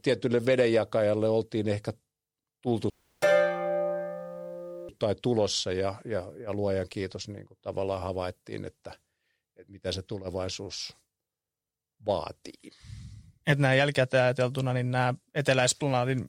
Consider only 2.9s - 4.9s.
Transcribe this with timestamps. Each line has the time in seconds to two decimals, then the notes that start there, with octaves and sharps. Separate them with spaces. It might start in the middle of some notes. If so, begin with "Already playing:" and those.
3.22 F3 C5 D5 G5